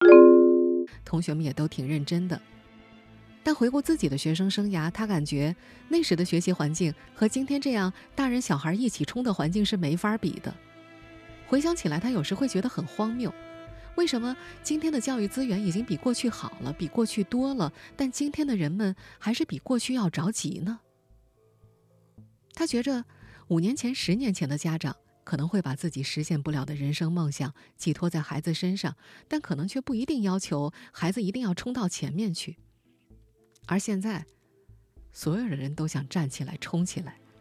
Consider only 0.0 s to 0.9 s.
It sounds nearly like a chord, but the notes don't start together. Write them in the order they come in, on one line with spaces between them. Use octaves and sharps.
F4 G#4 D5 C4